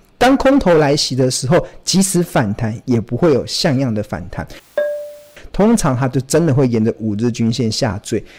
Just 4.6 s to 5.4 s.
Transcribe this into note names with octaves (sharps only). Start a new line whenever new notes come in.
D5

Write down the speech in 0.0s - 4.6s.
当空头来袭的时候，即使反弹，也不会有像样的反弹。